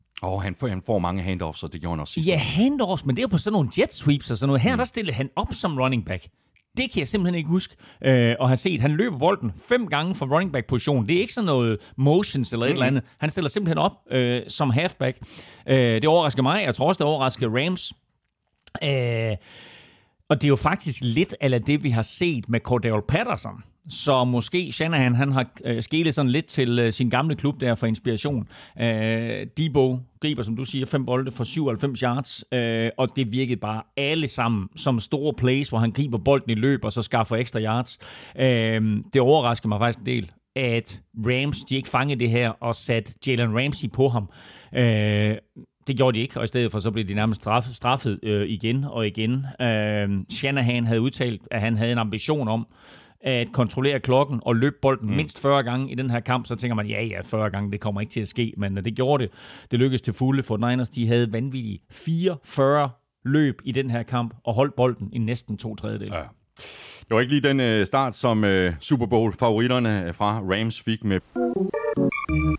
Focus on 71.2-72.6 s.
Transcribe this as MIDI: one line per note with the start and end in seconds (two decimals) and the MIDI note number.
71.36 71.53 59
71.36 71.53 65
71.56 71.69 54
71.56 71.69 55
71.74 71.93 69
71.74 71.93 70
71.74 71.93 74
71.97 72.09 49
71.97 72.09 54
71.97 72.09 57
71.97 72.09 61
72.12 72.24 85
72.12 72.24 86
72.29 72.55 38
72.29 72.55 51
72.29 72.55 86